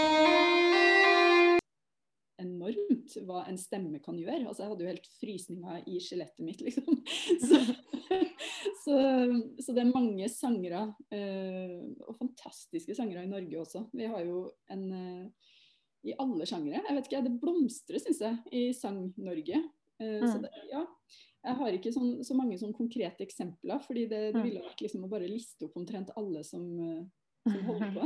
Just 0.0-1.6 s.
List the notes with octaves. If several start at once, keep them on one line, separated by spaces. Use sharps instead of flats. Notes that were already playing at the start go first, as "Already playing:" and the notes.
Already playing: D#4
F4
G4
F4